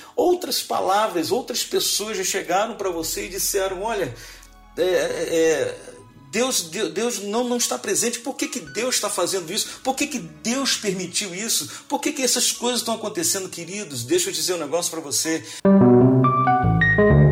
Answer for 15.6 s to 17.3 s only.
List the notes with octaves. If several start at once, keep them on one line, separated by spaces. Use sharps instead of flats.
G3
B2
C3
D6
F#5
A1
A#6
G#3
D2